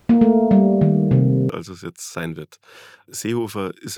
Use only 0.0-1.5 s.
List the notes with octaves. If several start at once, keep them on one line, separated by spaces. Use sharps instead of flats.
A#3
A3
G3
D#3
C3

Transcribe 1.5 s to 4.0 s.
als es jetzt sein wird. Seehofer ist